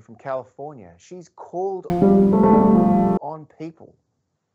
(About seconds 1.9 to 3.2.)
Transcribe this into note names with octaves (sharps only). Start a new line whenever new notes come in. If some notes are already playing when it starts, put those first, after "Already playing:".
Already playing: F3
G3
A3
A3
G3
F3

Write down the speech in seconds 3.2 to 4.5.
on people